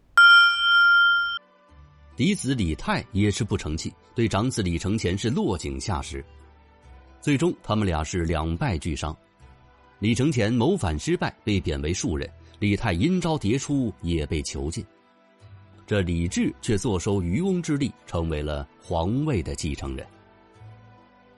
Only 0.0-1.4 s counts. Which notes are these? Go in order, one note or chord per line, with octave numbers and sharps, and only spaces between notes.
F6